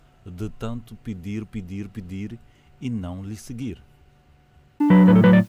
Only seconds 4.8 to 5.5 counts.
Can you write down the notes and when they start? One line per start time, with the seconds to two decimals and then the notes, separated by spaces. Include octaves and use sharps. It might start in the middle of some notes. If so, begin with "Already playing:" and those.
Already playing: D4
4.90 F#3 B4
5.07 A2 B4
5.16 A4
5.24 F#3 B4
5.33 D5